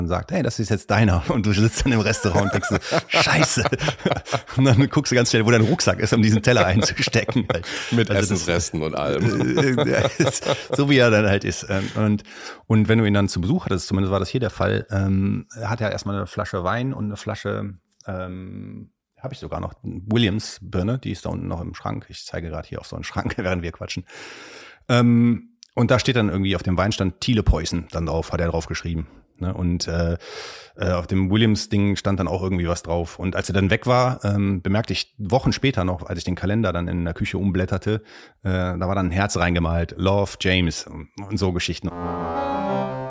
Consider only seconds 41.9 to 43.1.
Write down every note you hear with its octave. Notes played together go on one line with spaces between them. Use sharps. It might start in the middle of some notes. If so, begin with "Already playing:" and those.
Already playing: F2
E2
E2
C#4
G3
C3
C3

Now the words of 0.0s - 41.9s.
dann sagt, hey, das ist jetzt deiner. Und du sitzt dann im Restaurant und denkst so, scheiße. Und dann guckst du ganz schnell, wo dein Rucksack ist, um diesen Teller einzustecken. Mit also Essensresten und allem. so wie er dann halt ist. Ähm, und, und wenn du ihn dann zu Besuch hattest, zumindest war das hier der Fall, ähm, hat er erstmal eine Flasche Wein und eine Flasche, ähm, habe ich sogar noch, Williams Birne, die ist da unten noch im Schrank. Ich zeige gerade hier auf so einen Schrank, während wir quatschen. Ähm, und da steht dann irgendwie auf dem Weinstand Thiele Preußen dann drauf, hat er drauf geschrieben. Ne? Und äh, äh, auf dem Williams-Ding stand dann auch irgendwie was drauf. Und als er dann weg war, ähm, bemerkte ich Wochen später noch, als ich den Kalender dann in der Küche umblätterte, äh, da war dann ein Herz reingemalt, Love James und so Geschichten.